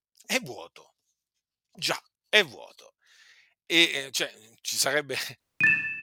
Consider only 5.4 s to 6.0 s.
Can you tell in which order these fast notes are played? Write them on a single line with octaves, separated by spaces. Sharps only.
D#7 A6 E7